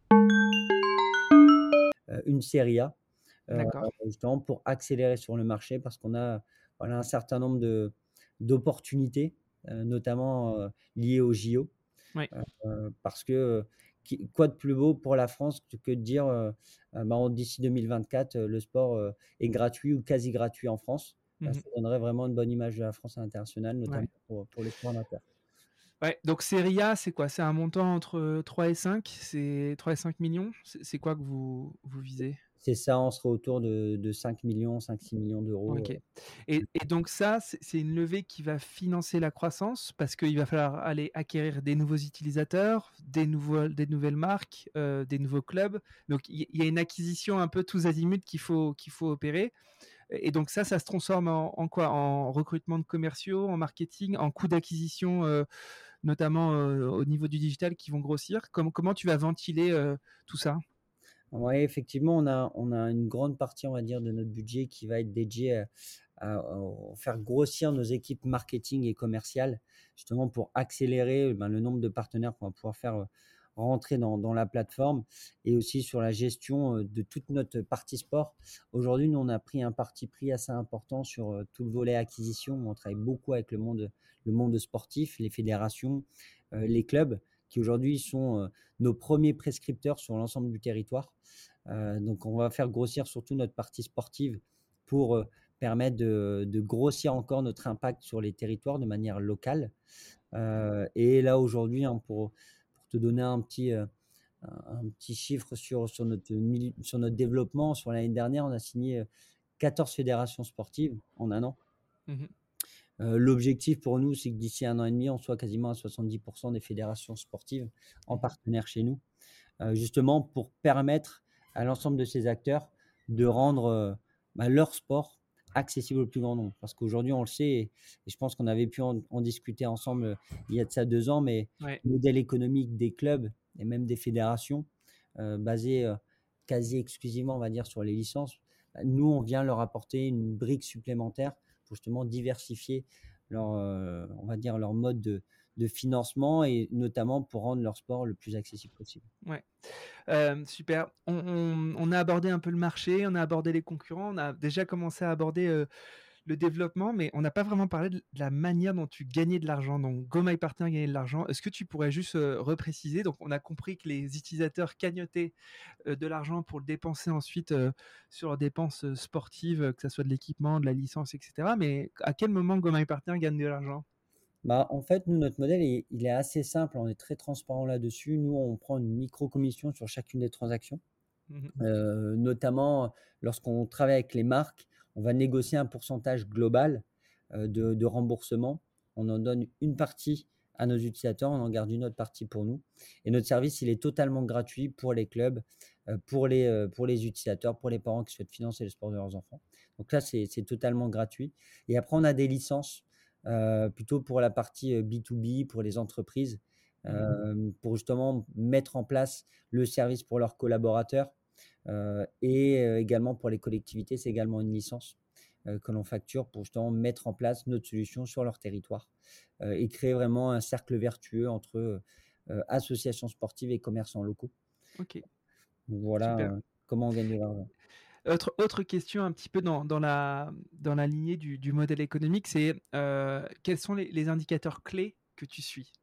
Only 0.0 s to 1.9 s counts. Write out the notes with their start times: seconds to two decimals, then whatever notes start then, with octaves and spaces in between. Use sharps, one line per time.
0.11 G#3
0.30 G6
0.53 F7
0.70 G4
0.83 C6
0.98 A#5
1.14 F#6
1.31 D4
1.48 E6
1.73 D5